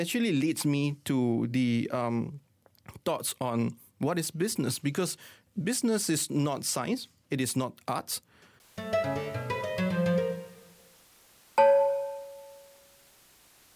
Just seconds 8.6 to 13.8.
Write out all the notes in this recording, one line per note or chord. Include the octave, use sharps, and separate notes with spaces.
A3
E5
C#3
D3
B2
B4
D#5
F#3
F3
F3
A#4
C#5 A5